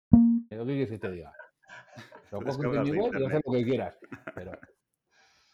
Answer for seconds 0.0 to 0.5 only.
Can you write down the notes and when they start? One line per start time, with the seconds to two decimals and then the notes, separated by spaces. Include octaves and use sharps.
0.13 A#3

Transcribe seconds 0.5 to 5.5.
Yo qué quieres que te diga. Lo pongo mi web y lo que quieras. Pero